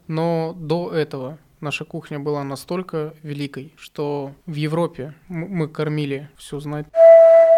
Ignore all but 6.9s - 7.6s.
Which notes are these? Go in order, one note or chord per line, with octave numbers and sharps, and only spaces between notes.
E5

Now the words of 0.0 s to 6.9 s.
Но до этого наша кухня была настолько великой, что в Европе мы кормили всю знать